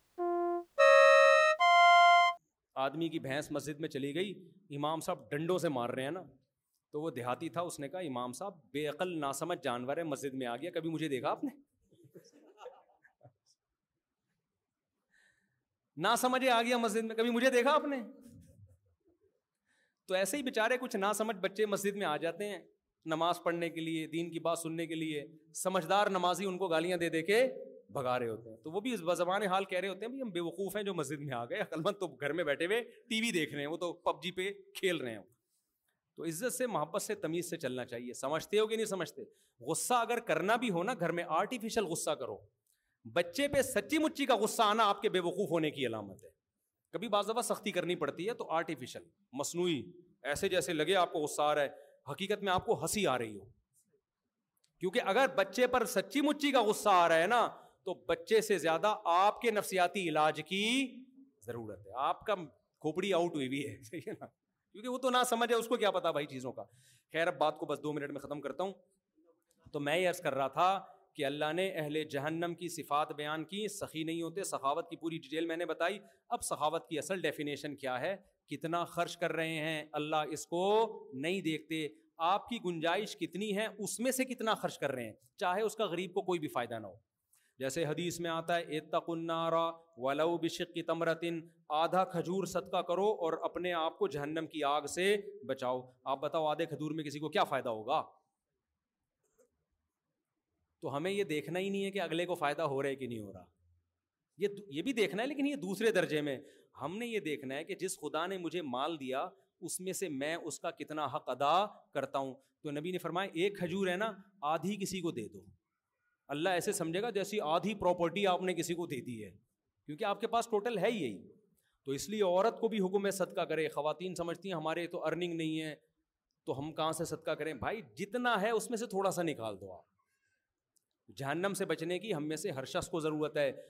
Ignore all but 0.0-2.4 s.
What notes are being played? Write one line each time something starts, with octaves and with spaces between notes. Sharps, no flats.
F4
C#5 D#5 E6
F5 C6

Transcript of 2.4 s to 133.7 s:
آدمی کی بھینس مسجد میں چلی گئی امام صاحب ڈنڈوں سے مار رہے ہیں نا تو وہ دیہاتی تھا اس نے کہا امام صاحب بے عقل ناسمجھ جانور ہے مسجد میں آ گیا کبھی مجھے دیکھا آپ نے نہ سمجھے آ گیا مسجد میں کبھی مجھے دیکھا آپ نے تو ایسے ہی بےچارے کچھ نہ سمجھ بچے مسجد میں آ جاتے ہیں نماز پڑھنے کے لیے دین کی بات سننے کے لیے سمجھدار نمازی ان کو گالیاں دے دے کے بھگا رہے ہوتے ہیں تو وہ بھی زبان حال کہہ رہے ہوتے ہیں بھائی ہم بے وقوف ہیں جو مسجد میں آ گئے عقلمند تو گھر میں بیٹھے ہوئے ٹی وی دیکھ رہے ہیں وہ تو پب جی پہ کھیل رہے ہیں تو عزت سے محبت سے تمیز سے چلنا چاہیے سمجھتے ہو کہ نہیں سمجھتے غصہ اگر کرنا بھی ہو نا گھر میں آرٹیفیشیل غصہ کرو بچے پہ سچی مچی کا غصہ آنا آپ کے بے وقوف ہونے کی علامت ہے کبھی بعض دفعہ سختی کرنی پڑتی ہے تو آرٹیفیشیل مصنوعی ایسے جیسے لگے آپ کو غصہ آ رہا ہے حقیقت میں آپ کو ہنسی آ رہی ہو کیونکہ اگر بچے پر سچی مچی کا غصہ آ رہا ہے نا تو بچے سے زیادہ آپ کے نفسیاتی علاج کی ضرورت ہے آپ کا کھوپڑی آؤٹ ہوئی بھی ہے صحیح ہے نا کیونکہ وہ تو نہ سمجھ ہے اس کو کیا پتا بھائی چیزوں کا خیر اب بات کو بس دو منٹ میں ختم کرتا ہوں تو میں یہ عرض کر رہا تھا کہ اللہ نے اہل جہنم کی صفات بیان کی سخی نہیں ہوتے سخاوت کی پوری ڈیٹیل میں نے بتائی اب سخاوت کی اصل ڈیفینیشن کیا ہے کتنا خرچ کر رہے ہیں اللہ اس کو نہیں دیکھتے آپ کی گنجائش کتنی ہے اس میں سے کتنا خرچ کر رہے ہیں چاہے اس کا غریب کو کوئی بھی فائدہ نہ ہو جیسے حدیث میں آتا ہے ولاؤ بشق کی تمرتن آدھا کھجور صدقہ کرو اور اپنے آپ کو جہنم کی آگ سے بچاؤ آپ بتاؤ آدھے کھجور میں کسی کو کیا فائدہ ہوگا تو ہمیں یہ دیکھنا ہی نہیں ہے کہ اگلے کو فائدہ ہو رہا ہے کہ نہیں ہو رہا یہ یہ بھی دیکھنا ہے لیکن یہ دوسرے درجے میں ہم نے یہ دیکھنا ہے کہ جس خدا نے مجھے مال دیا اس میں سے میں اس کا کتنا حق ادا کرتا ہوں تو نبی نے فرمایا ایک کھجور ہے نا آدھی کسی کو دے دو اللہ ایسے سمجھے گا جیسی آدھی پراپرٹی آپ نے کسی کو دے دی ہے کیونکہ آپ کے پاس ٹوٹل ہے ہی یہی تو اس لیے عورت کو بھی حکم ہے صدقہ کرے خواتین سمجھتی ہیں ہمارے تو ارننگ نہیں ہے تو ہم کہاں سے صدقہ کریں بھائی جتنا ہے اس میں سے تھوڑا سا نکال دو آپ جہنم سے بچنے کی ہم میں سے ہر شخص کو ضرورت ہے